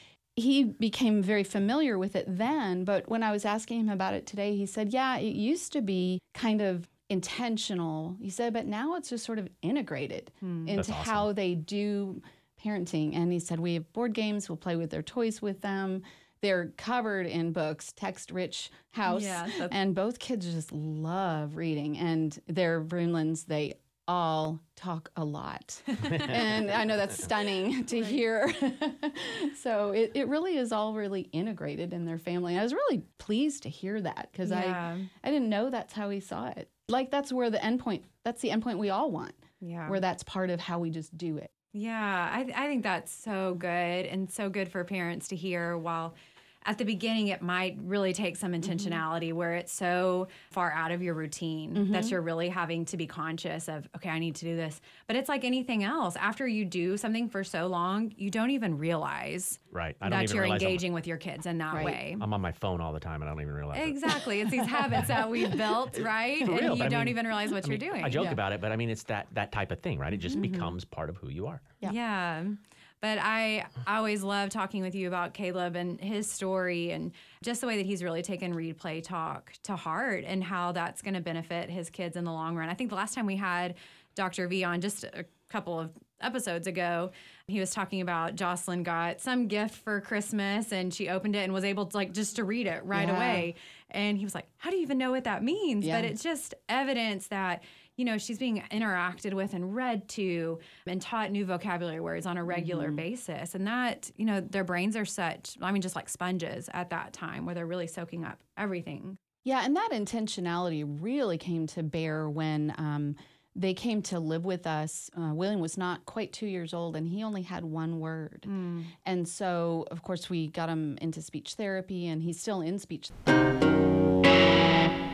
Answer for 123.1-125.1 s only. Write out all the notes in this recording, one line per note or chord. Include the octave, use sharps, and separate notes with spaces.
D2 C3 D#4
F#2 D#3
E3 F#3 C#4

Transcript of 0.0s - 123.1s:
he became very familiar with it then. But when I was asking him about it today, he said, Yeah, it used to be kind of intentional. He said, but now it's just sort of integrated hmm. into awesome. how they do parenting. And he said, we have board games, we'll play with their toys with them. They're covered in books, text rich house. Yeah, and both kids just love reading. And they're Vroonlands, they all talk a lot. and I know that's stunning to hear. so it, it really is all really integrated in their family. I was really pleased to hear that because Yeah. I I didn't know that's how he saw it. Like that's where the endpoint that's the endpoint we all want. Yeah. Where that's part of how we just do it. Yeah, I, I think that's so good and so good for parents to hear while at the beginning it might really take some mm-hmm. intentionality where it's so far out of your routine that mm-hmm. you're really having to be conscious of okay i need to do this but it's like anything else after you do something for so long you don't even realize Right. I don't that even you're realize I'm- engaging with your kids in that Right. way I'm on my phone all the time and I don't even realize it. exactly it's these habits that we've built right For and you I don't mean- even realize what I you're mean, doing I joke Yeah. about it, but I mean, it's that that type of thing, right? It just mm-hmm. becomes part of who you are. Yeah. Yeah. But I, I always love talking with you about Caleb and his story and just the way that he's really taken read, play, talk to heart and how that's going to benefit his kids in the long run. I think the last time we had Dr. V on just a couple of episodes ago. He was talking about Jocelyn got some gift for Christmas and she opened it and was able to like just to read it right Yeah. away. And he was like, How do you even know what that means? Yeah. But it's just evidence that, you know, she's being interacted with and read to and taught new vocabulary words on a regular Mm-hmm. basis. And that, you know, their brains are such, I mean, just like sponges at that time where they're really soaking up everything. Yeah, and that intentionality really came to bear when um, they came to live with us. Uh, William was not quite two years old, and he only had one word. And so, of course, we got him into speech therapy, and he's still in speech